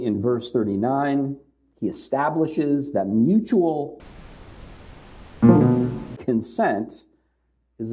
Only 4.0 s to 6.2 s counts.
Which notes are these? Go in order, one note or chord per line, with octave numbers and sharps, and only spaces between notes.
A#2
F3
D3
B2